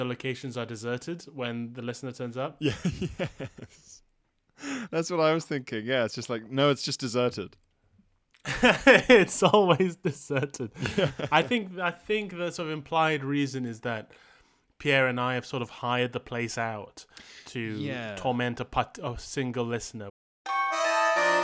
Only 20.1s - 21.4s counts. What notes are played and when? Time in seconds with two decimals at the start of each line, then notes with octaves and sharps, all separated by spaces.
20.46 G5 C#6
20.72 E4 D#5
20.84 A5
21.16 F3 D4 D5 D#5 A#5